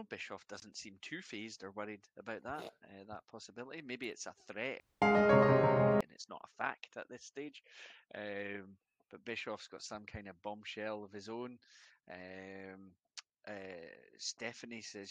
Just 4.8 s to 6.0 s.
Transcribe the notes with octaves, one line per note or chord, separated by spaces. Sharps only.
G#3 F5
G#3 D#5
C3 C#5
D#5
C3
C3
G#3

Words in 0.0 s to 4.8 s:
Bischoff doesn't seem too phased or worried about that uh, that possibility. Maybe it's a threat